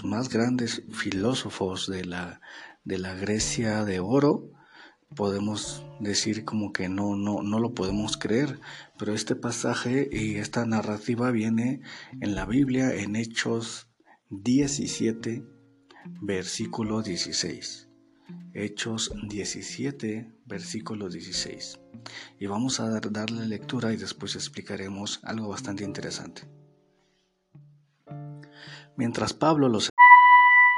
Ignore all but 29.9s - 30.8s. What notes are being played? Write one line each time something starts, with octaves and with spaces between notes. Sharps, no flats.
B5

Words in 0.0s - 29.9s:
más grandes filósofos de la, de la Grecia de oro, podemos decir como que no, no, no lo podemos creer, pero este pasaje y esta narrativa viene en la Biblia en Hechos 17, versículo 16. Hechos 17, versículo 16. Y vamos a dar, darle lectura y después explicaremos algo bastante interesante. Mientras Pablo los